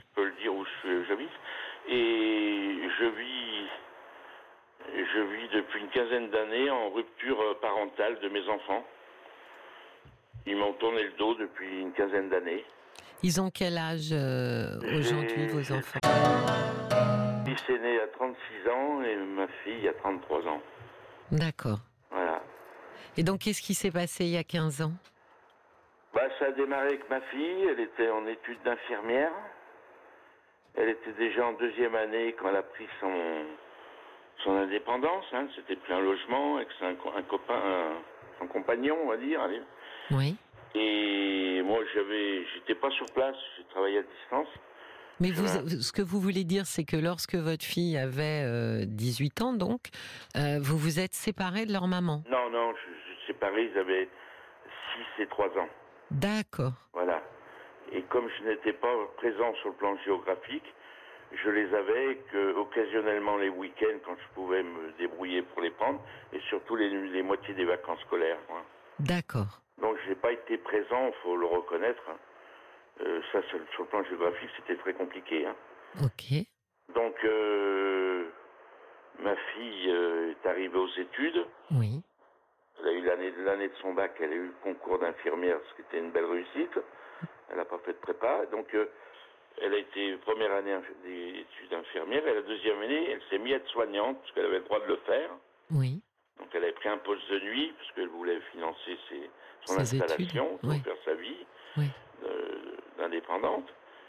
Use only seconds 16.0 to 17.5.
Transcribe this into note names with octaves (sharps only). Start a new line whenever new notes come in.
B2 F#3 A3 D4 F#4
B3
A3
B2 G#3